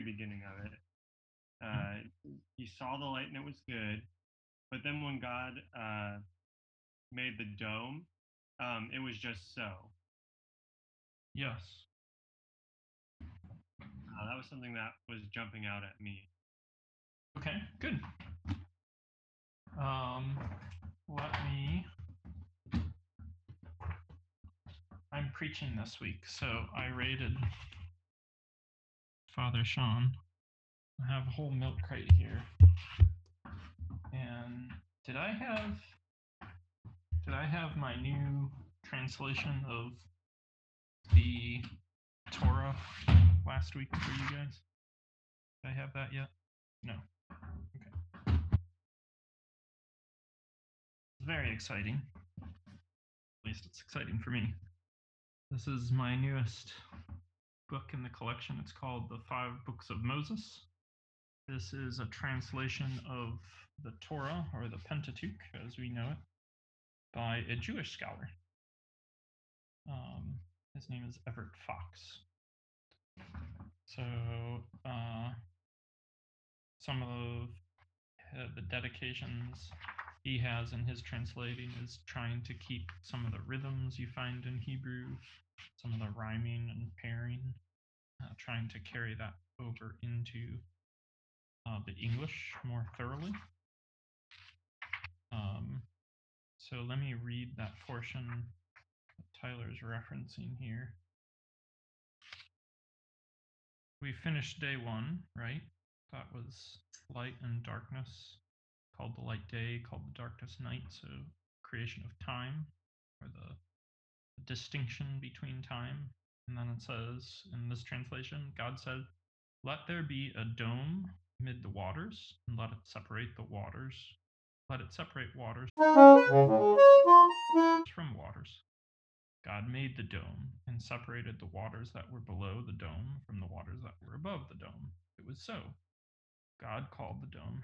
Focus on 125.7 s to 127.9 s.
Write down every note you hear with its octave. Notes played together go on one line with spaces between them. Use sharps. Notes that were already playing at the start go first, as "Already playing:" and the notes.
D#4
C#4
B4
C#3
A2
G#3
C#5
F4
A#5
E4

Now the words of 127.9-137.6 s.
from waters. God made the dome and separated the waters that were below the dome from the waters that were above the dome. It was so. God called the dome